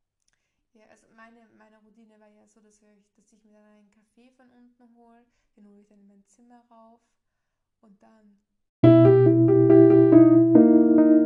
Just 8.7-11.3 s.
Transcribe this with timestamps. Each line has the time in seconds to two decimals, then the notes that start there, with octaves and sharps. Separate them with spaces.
8.83 B2 E4
9.05 G4
9.26 E4
9.48 G4
9.70 E4 G4
9.90 G4
10.12 D#4 E4
10.55 A#3 D#4
10.98 D#4